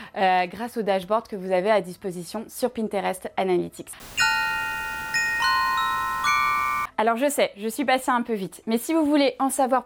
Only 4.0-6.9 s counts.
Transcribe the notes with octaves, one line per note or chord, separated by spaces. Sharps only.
A5 F6 F#6 A#6 D#7 F7
A#6 D#7
A#5 C6 F#6
E6
D6 F#6 C#7 D7